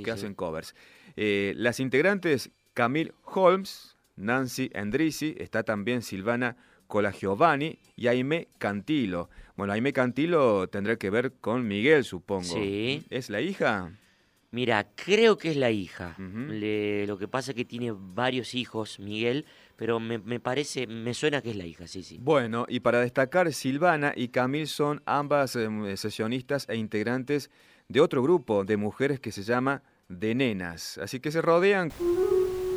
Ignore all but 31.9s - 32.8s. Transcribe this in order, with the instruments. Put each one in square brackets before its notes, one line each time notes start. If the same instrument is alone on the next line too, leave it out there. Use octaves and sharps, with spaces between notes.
[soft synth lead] F4
F#4
G#4
F#4